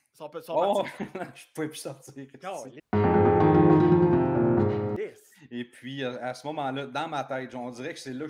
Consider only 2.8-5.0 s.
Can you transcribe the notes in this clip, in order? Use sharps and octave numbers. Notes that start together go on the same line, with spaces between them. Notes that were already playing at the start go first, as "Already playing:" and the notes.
G#2
F2
G#2
F2
D#3
F3
D#3
F3
F3
F3
C3
A#2
G#2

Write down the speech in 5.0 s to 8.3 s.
Et puis, euh, à ce moment-là, dans ma tête, on dirait que c'est là que